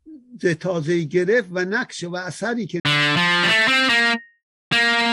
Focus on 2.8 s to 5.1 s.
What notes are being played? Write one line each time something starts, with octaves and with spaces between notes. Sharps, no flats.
D3
F3
G3
A3
C4
A#3
A#3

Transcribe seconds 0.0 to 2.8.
تازه گرفت و نقش و اثری که